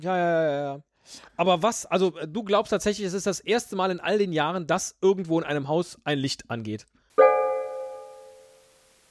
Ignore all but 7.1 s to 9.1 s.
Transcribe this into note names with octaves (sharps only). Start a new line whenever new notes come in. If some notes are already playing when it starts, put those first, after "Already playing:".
A4 C5 D5 F#5 G#5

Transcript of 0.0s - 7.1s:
ja, ja, ja, ja. Aber was, also äh, du glaubst tatsächlich, es ist das erste Mal in all den Jahren, dass irgendwo in einem Haus ein Licht angeht